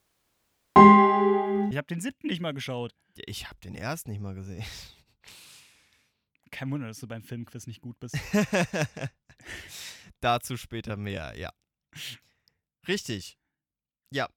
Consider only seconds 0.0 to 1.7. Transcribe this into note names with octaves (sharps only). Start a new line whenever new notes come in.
G#3 G4 C6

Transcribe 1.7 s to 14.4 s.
ich habe den siebten nicht mal geschaut. Ich habe den ersten nicht mal gesehen. Kein Wunder, dass du beim Filmquiz nicht gut bist. Dazu später mehr, ja. Richtig. Ja,